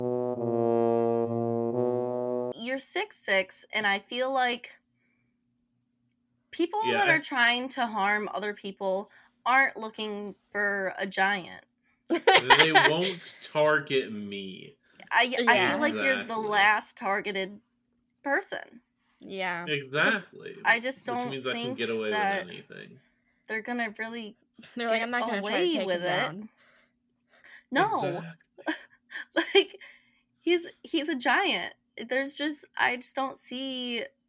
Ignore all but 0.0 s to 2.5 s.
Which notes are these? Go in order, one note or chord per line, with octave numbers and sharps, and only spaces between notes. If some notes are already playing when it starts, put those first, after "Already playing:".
Already playing: B2
A#2
A#2
B2